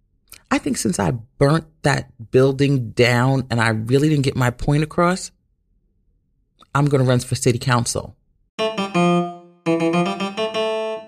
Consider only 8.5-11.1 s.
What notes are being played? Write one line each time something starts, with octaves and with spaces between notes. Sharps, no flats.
A3
G3
F3
E3
E3
F3
G3
G3
A3
A3